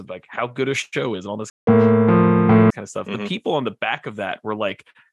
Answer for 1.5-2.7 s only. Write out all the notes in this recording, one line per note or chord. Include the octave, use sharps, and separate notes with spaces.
A2 A#3
F3
A2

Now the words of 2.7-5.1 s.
kind of stuff the Mhm. people on the back of that were like